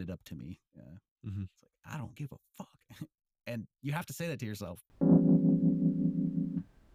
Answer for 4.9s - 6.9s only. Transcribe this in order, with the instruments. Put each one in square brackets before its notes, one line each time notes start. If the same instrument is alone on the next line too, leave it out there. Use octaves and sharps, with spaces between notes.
[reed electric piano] E3 F3 G3 B3 C#4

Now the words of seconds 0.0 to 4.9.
it up to me. Uh, Mhm. It's like I don't give a fuck. and you have to say that to yourself.